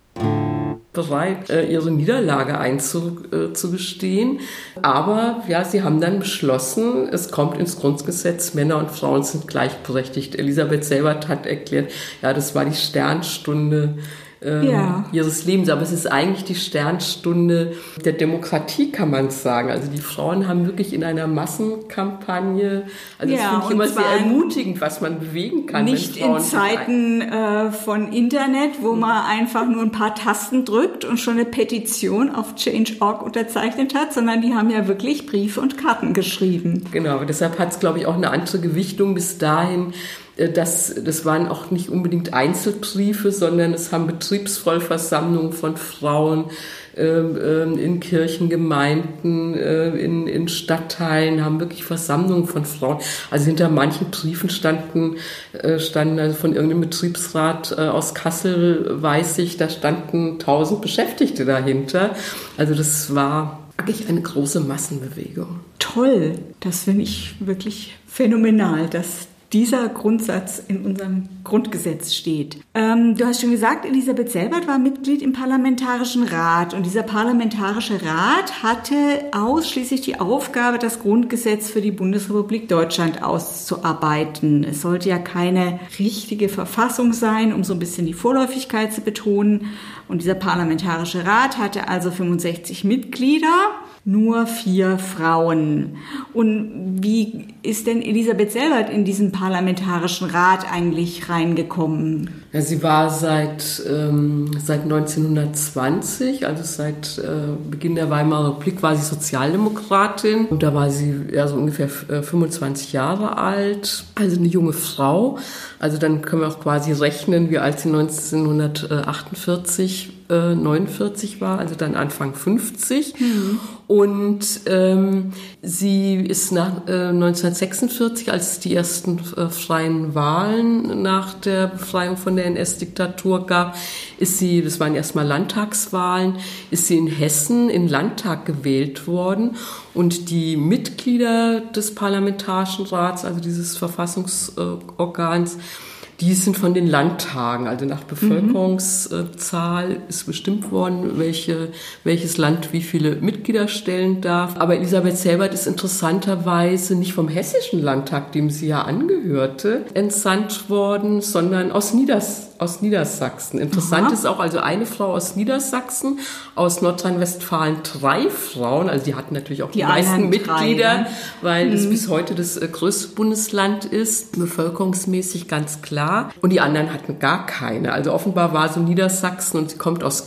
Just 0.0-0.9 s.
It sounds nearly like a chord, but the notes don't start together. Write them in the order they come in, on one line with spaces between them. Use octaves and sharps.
F2 A2 D3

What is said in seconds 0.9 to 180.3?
bereit, äh, ihre Niederlage einzugestehen. Aber ja, sie haben dann beschlossen, es kommt ins Grundgesetz, Männer und Frauen sind gleichberechtigt. Elisabeth Selbert hat erklärt, ja, das war die Sternstunde ähm, ja. ihres Lebens. Aber es ist eigentlich die Sternstunde der Demokratie, kann man sagen. Also die Frauen haben wirklich in einer Massenkampagne, also ja, das finde ich immer sehr ermutigend, was man bewegen kann. Nicht in Zeiten äh, von Internet, wo man einfach nur ein paar Tasten drückt und schon eine Petition auf Change.org unterzeichnet hat, sondern die haben ja wirklich Briefe und Karten geschrieben. Genau, deshalb hat es, glaube ich, auch eine andere Gewichtung bis dahin das, das waren auch nicht unbedingt Einzelbriefe, sondern es haben Betriebsvollversammlungen von Frauen ähm, ähm, in Kirchengemeinden, äh, in, in Stadtteilen, haben wirklich Versammlungen von Frauen. Also hinter manchen Briefen standen, äh, standen also von irgendeinem Betriebsrat aus Kassel, weiß ich, da standen tausend Beschäftigte dahinter. Also das war wirklich eine große Massenbewegung. Toll, das finde ich wirklich phänomenal, dass dieser Grundsatz in unserem Grundgesetz steht. Ähm, du hast schon gesagt, Elisabeth Selbert war Mitglied im Parlamentarischen Rat und dieser Parlamentarische Rat hatte ausschließlich die Aufgabe, das Grundgesetz für die Bundesrepublik Deutschland auszuarbeiten. Es sollte ja keine richtige Verfassung sein, um so ein bisschen die Vorläufigkeit zu betonen. Und dieser Parlamentarische Rat hatte also 65 Mitglieder nur vier Frauen. Und wie ist denn Elisabeth Selbert in diesen Parlamentarischen Rat eigentlich reingekommen? Ja, sie war seit, ähm, seit 1920, also seit äh, Beginn der Weimarer Republik, war sie Sozialdemokratin. Und da war sie ja so ungefähr 25 äh, Jahre alt, also eine junge Frau. Also dann können wir auch quasi rechnen, wie alt sie 1948 äh, 49 war, also dann Anfang 50. Mhm. Und ähm, sie ist nach äh, 1946, als es die ersten äh, freien Wahlen nach der Befreiung von der NS-Diktatur gab, ist sie, das waren erstmal Landtagswahlen, ist sie in Hessen in Landtag gewählt worden. Und die Mitglieder des Parlamentarischen Rats, also dieses Verfassungsorgans, die sind von den Landtagen, also nach Bevölkerungszahl ist bestimmt worden, welche, welches Land wie viele Mitglieder stellen darf. Aber Elisabeth Selbert ist interessanterweise nicht vom Hessischen Landtag, dem sie ja angehörte, entsandt worden, sondern aus Nieders aus Niedersachsen. Interessant Aha. ist auch, also eine Frau aus Niedersachsen, aus Nordrhein-Westfalen drei Frauen, also die hatten natürlich auch die, die meisten Mitglieder, drei, weil mhm. es bis heute das äh, größte Bundesland ist, bevölkerungsmäßig ganz klar. Und die anderen hatten gar keine. Also offenbar war so Niedersachsen und sie kommt aus